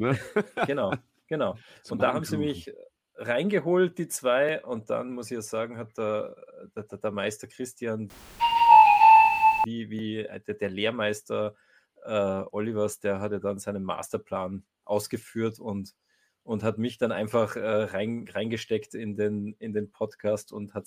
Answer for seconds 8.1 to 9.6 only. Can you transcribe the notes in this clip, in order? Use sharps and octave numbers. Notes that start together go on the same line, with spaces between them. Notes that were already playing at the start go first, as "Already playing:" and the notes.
A#5
A#5
A5
G#5
A5